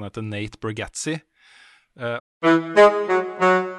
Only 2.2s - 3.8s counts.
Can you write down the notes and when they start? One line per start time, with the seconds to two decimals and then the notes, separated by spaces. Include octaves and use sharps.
2.44 E3
2.76 G#3
3.08 F#3
3.40 F#3